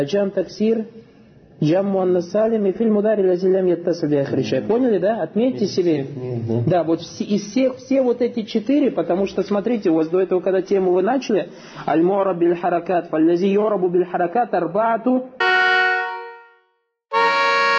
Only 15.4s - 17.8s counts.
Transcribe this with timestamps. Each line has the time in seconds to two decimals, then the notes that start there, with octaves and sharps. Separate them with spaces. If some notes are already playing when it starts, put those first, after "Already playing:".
Already playing: F#4 A#4
17.13 A#4 C#5